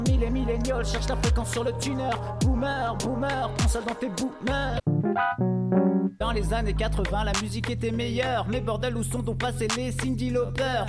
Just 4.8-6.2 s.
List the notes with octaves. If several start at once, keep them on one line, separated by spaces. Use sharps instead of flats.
A2 D3 E3 F3
G#3 F4 G4
F5 G5 B5 D#6 F#6
B2 F#3
F#3 G3 C#4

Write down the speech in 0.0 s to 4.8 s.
Mille et milléniaux, cherche la fréquence sur le tuner. Boomer, boomer, prends ça dans tes boomers.